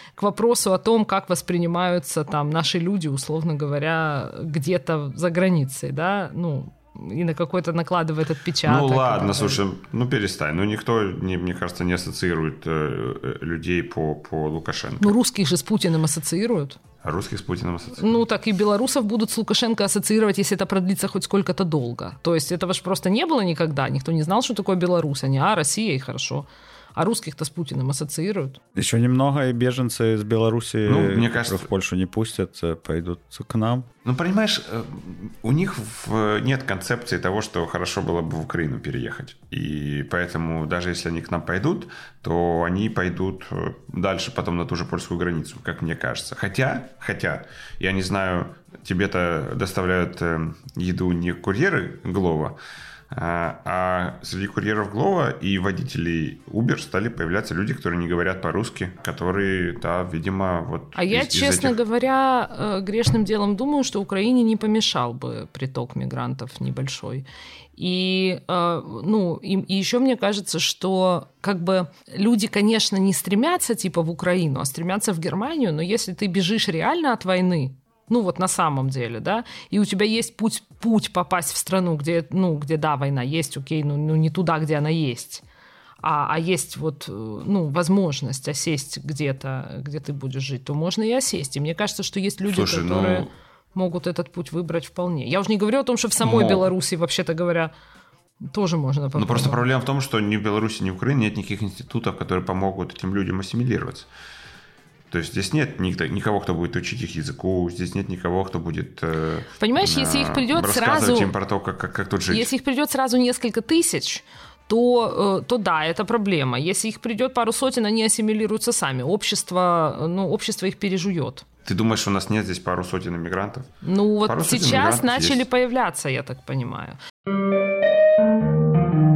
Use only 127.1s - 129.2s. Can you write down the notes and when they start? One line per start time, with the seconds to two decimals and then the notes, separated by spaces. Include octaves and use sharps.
127.27 G3
127.52 D5
127.83 D#5
128.18 A3
128.41 D#2
128.74 F3
128.92 D#3